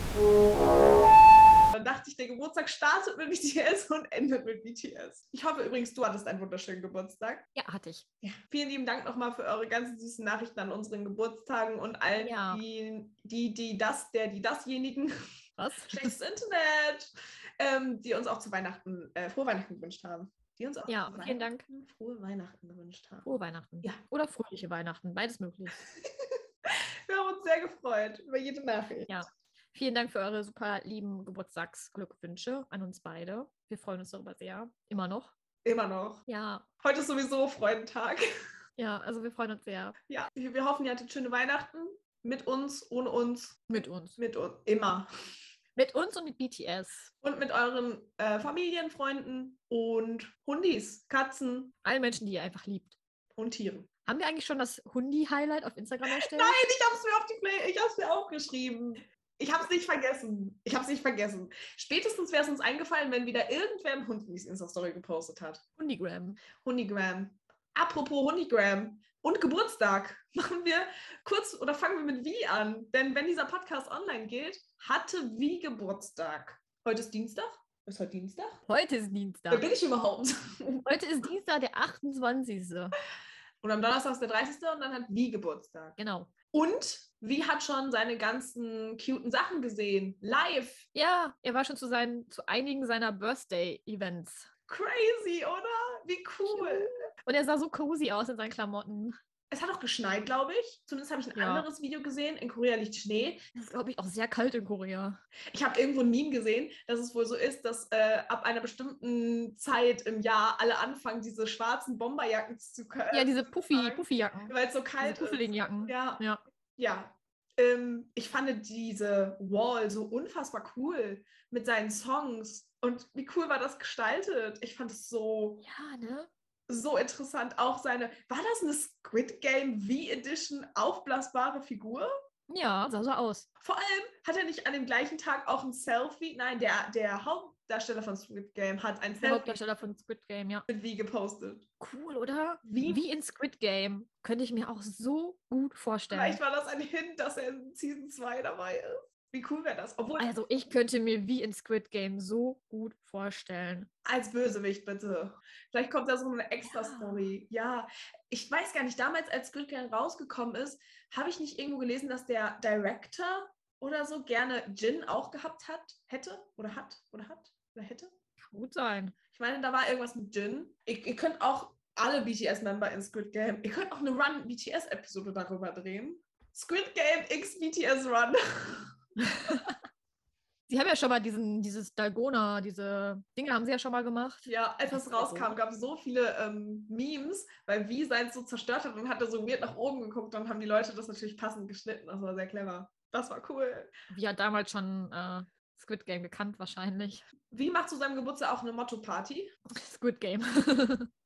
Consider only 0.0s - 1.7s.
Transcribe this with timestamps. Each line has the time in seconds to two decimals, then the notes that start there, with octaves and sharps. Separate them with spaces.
0.16 G#3
0.53 C#2
1.02 A5